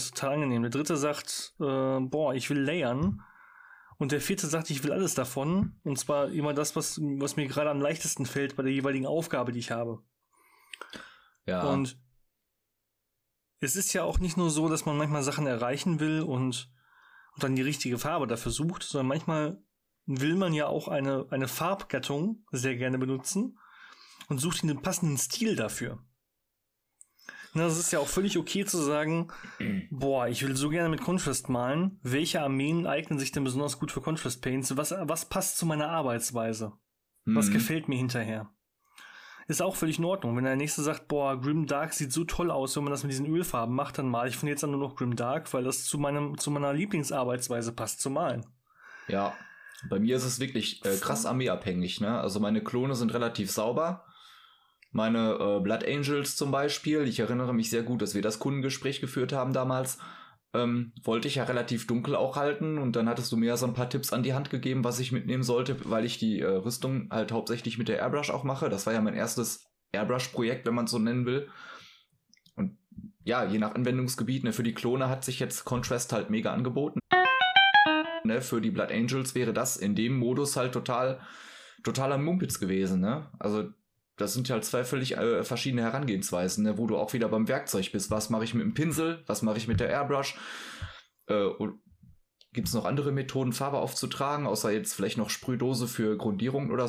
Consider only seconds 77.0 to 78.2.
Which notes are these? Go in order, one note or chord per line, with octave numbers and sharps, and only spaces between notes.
F#4
C5
F#5
G5
G#5
D#4
E4